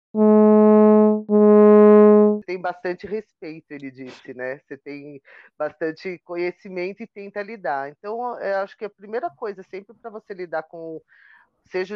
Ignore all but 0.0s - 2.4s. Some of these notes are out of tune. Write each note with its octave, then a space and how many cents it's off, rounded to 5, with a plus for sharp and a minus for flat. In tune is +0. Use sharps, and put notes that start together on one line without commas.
G#3 +45
G#3 +20